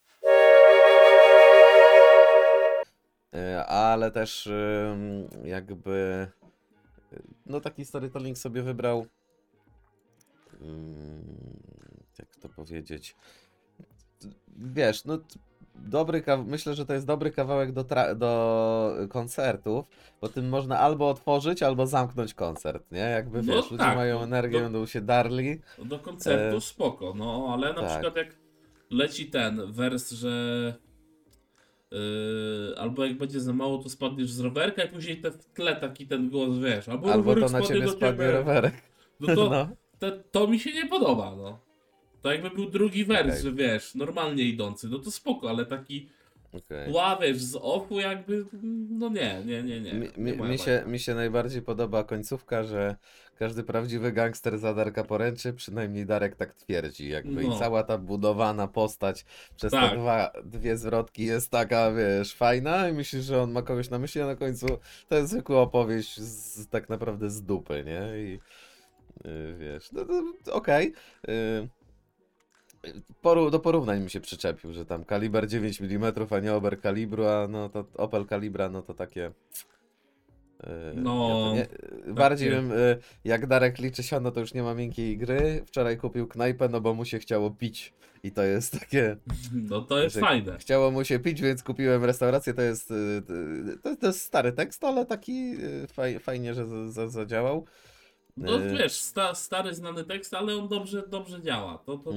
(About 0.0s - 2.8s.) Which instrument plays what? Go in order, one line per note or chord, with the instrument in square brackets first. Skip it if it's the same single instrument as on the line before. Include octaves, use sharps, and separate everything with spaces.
[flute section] G4 A#4 C#5 D#5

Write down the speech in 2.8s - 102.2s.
e, ale też jakby no taki storytelling sobie wybrał mm, jak to powiedzieć wiesz, no dobry myślę, że to jest dobry kawałek do, do koncertów, bo tym można albo otworzyć, albo zamknąć koncert, nie? Jakby No wiesz, ludzie tak, mają no- energię, no- będą się darli. Do koncertu E, spoko, no, ale na tak. przykład jak leci ten wers, że yy, albo jak będzie za mało, to spadniesz z rowerka i później te w tle taki ten głos, wiesz, albo, Albo to na spadnie ciebie spadnie rowerek. No to, No. te, to mi się nie podoba, no. To jakby był drugi wers, że wiesz, normalnie idący, no to spoko, ale taki Okej. tła, wiesz, z ofu jakby, no nie, nie, nie, nie. Mi, nie mi, moja mi, się, mi się najbardziej podoba końcówka, że każdy prawdziwy gangster za Darka poręczy, przynajmniej Darek tak twierdzi, jakby No. i cała ta budowana postać przez Tak. te dwa, dwie zwrotki jest taka, wiesz, fajna i myślisz, że on ma kogoś na myśli, a na końcu to jest zwykła opowieść z, tak naprawdę z dupy, nie? I yy, wiesz, no, to okej. Yy, Poru, do porównań mi się przyczepił, że tam kaliber 9 mm, a nie Ober kalibru, a no to Opel kalibra, no to takie. Yy, No, ja nie, bardziej bym, yy, jak Darek liczy siano, to już nie ma miękkiej gry. Wczoraj kupił knajpę, no bo mu się chciało pić. I to jest takie. No to jest fajne. Chciało mu się pić, więc kupiłem restaurację. To jest, yy, to, to jest stary tekst, ale taki faj, fajnie, że za- za- zadziałał. No Yy, wiesz, sta, stary, znany tekst, ale on dobrze, dobrze działa, to, to, to